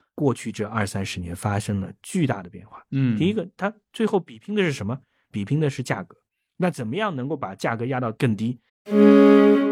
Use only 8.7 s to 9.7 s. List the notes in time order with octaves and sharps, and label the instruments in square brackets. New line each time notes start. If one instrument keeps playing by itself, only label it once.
[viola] G#3 C#4